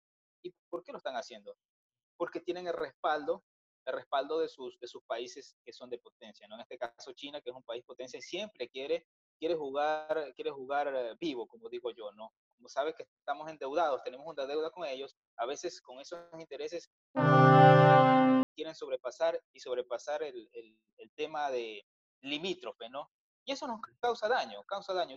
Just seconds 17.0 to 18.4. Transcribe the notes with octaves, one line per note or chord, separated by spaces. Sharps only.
C3 D#3 C4 D4